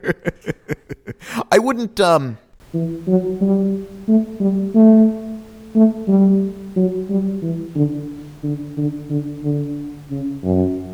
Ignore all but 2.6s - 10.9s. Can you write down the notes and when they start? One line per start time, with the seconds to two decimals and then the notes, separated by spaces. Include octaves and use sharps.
2.74 E3
3.07 F#3
3.41 G3
4.08 A3
4.41 G3
4.75 A3
5.76 A3
6.08 G3
6.76 F#3
7.10 G3
7.42 E3
7.76 D3
8.43 D3
8.77 D3
9.10 D3
9.43 D3
10.11 C#3
10.44 F#2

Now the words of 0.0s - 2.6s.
I wouldn't um